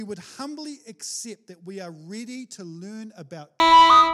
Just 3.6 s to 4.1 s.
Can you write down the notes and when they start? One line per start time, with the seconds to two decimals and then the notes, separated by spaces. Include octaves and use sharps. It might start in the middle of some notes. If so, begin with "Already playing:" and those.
Already playing: E4
3.72 B5
3.90 D#6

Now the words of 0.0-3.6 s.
would humbly accept that we are ready to learn about